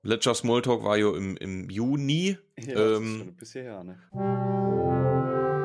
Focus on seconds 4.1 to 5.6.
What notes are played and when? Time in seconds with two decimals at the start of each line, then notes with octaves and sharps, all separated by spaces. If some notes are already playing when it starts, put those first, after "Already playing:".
4.14 B2 G3
4.37 G3
4.61 F2
4.85 C3 C4
5.08 C4
5.20 D3
5.31 G4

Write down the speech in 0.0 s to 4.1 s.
Letzter Smalltalk war ja im, im Juni. Ja, das Ähm, ist schon ein bisschen her, ne?